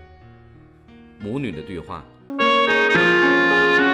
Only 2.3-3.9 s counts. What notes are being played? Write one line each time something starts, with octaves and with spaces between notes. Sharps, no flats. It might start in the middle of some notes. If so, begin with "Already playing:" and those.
Already playing: C#4
A#3 C#5
D#4 G#4
D#4
F3 F4
C#4
G#4
C#4 F#4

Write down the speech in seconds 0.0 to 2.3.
母女的对话